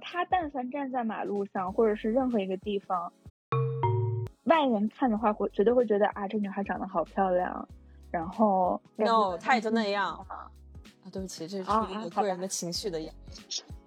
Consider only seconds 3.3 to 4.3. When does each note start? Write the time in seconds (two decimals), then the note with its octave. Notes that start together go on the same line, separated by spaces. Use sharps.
3.52 C3
3.83 A2